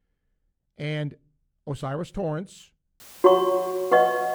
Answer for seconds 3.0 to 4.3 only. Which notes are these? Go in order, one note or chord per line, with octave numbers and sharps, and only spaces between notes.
F#4 C#5 F#5 A#5 C#6
B4 D#5 F#5 C#6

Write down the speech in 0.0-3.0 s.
And O'Cyrus Torrence